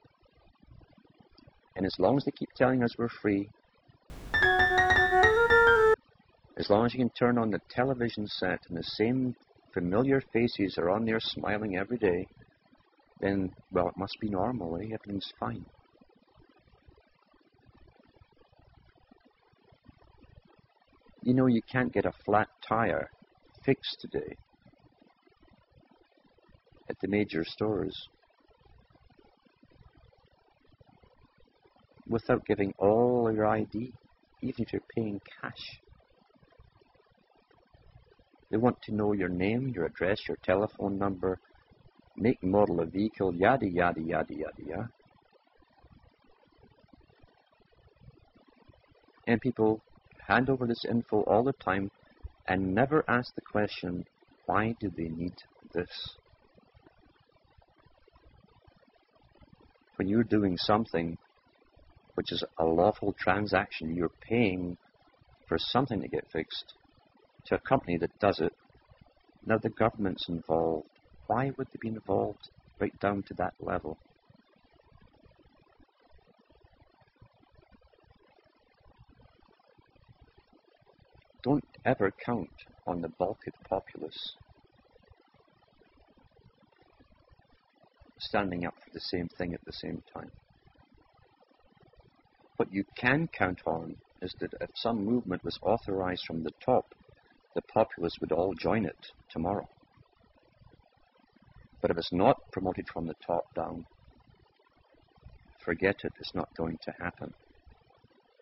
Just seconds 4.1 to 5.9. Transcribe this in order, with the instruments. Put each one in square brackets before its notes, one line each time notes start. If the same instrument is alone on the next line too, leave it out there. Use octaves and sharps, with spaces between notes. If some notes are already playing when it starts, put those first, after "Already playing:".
[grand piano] A6
[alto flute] F#4 [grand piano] G#6
[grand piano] A6
[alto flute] F#4
[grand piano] A#6
A#6
[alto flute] F#4 [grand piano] A6
[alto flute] F#4
[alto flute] A4 [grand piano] A#6
[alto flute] A#4
[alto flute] A#4 [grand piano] A6
[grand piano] G6
[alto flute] A4